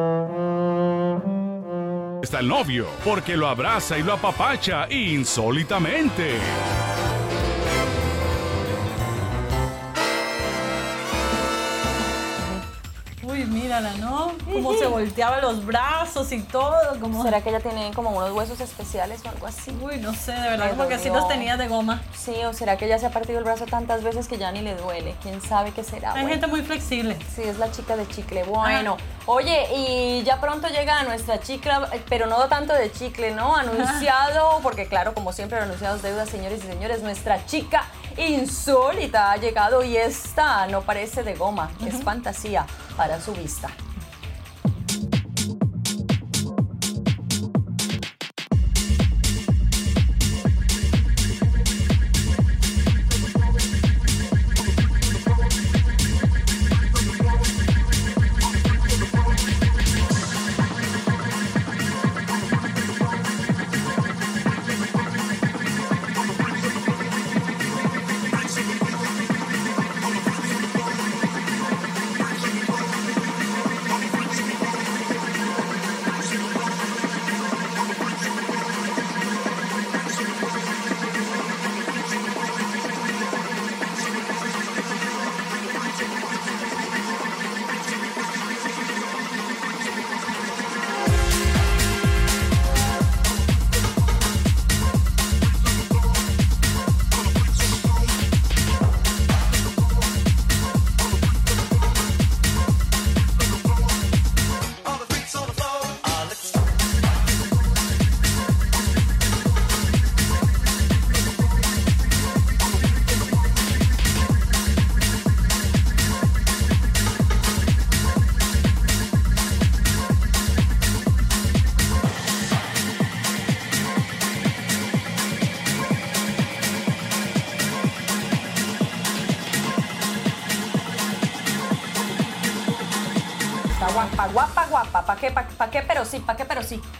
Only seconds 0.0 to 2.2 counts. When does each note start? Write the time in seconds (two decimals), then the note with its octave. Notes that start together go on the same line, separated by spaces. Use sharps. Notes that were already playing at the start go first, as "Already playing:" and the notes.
Already playing: E3
0.31 F3
1.20 G3
1.65 F3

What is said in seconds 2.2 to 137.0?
está el novio, porque lo abraza y lo apapacha insólitamente. Uy, mírala, ¿no? Cómo se volteaba los brazos y todo, como... ¿Será que ella tiene como unos huesos especiales o algo así? Uy, no sé, de verdad, Ay, como que Dios así los tenía de goma. Sí, o será que ella se ha partido el brazo tantas veces que ya ni le duele. ¿Quién sabe qué será? Hay Bueno. gente muy flexible. Sí, es la chica de chicle. Bueno, oye, y ya pronto llega nuestra chica, pero no tanto de chicle, ¿no? Anunciado, porque claro, como siempre, anunciados deudas, señores y señores, nuestra chica insólita ha llegado y esta no parece de goma, es fantasía para su vista. Guapa, guapa, guapa. ¿Para qué? ¿Para pa qué? Pero sí, ¿para qué? Pero sí.